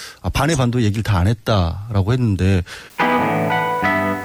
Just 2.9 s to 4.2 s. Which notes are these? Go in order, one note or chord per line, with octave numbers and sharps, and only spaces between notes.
B3 D#4 E4 G4 G#4 B4
D2 A2 D3 E3
B4 F#5
G2 B3 E5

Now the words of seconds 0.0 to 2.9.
아, 반의 반도 얘기를 다 안 했다라고 했는데